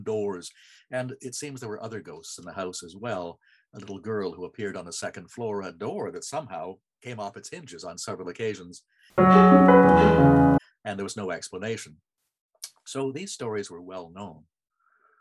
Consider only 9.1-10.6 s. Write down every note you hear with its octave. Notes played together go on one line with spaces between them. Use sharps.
F#3
G#4
C#4
B4
E2
G#3
C#3